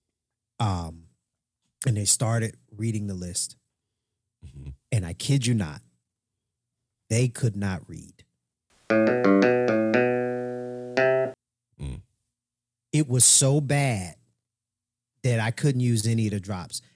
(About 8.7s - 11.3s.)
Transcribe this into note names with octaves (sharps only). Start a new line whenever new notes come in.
A2
B2
G2
B2
A2
B2
C3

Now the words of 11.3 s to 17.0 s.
Mm. It was so bad that I couldn't use any of the drops.